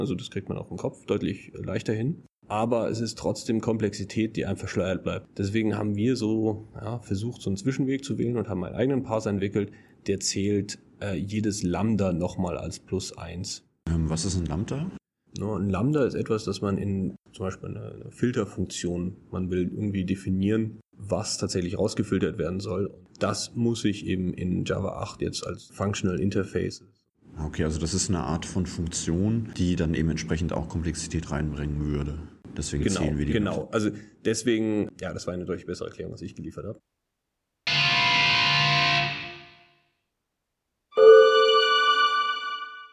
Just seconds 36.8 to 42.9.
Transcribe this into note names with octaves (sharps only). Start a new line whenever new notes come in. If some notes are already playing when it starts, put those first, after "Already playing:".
F4 B4
A4 C5 D6 F#6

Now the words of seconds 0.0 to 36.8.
also das kriegt man auf dem Kopf deutlich leichter hin. Aber es ist trotzdem Komplexität, die einem verschleiert bleibt. Deswegen haben wir so ja, versucht, so einen Zwischenweg zu wählen und haben einen eigenen Parser entwickelt, der zählt äh, jedes Lambda nochmal als plus eins. Ähm, was ist ein Lambda? No, ein Lambda ist etwas, das man in zum Beispiel eine, eine Filterfunktion, man will irgendwie definieren, was tatsächlich rausgefiltert werden soll. Das muss ich eben in Java 8 jetzt als Functional Interface Okay, also das ist eine Art von Funktion, die dann eben entsprechend auch Komplexität reinbringen würde. Deswegen genau, zählen wir die. Genau, mit. also deswegen, ja, das war eine deutlich bessere Erklärung, als ich geliefert habe.